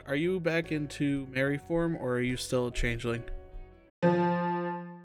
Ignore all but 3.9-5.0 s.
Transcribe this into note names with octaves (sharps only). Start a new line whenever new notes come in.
F3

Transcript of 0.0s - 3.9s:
Are you back into Mary form or are you still a changeling?